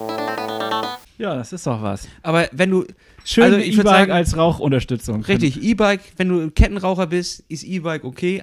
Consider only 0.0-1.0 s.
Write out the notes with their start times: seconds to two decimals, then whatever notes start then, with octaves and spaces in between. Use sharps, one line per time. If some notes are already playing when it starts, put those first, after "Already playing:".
Already playing: A2
0.09 E4
0.18 D4
0.28 C4
0.37 A2 B3
0.48 B3
0.60 G3
0.71 A3
0.83 B3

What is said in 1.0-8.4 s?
Ja, das ist doch was. Aber wenn du, Schön Also E-Bike als Rauchunterstützung. richtig, E-Bike, wenn du Kettenraucher bist, ist E-Bike okay.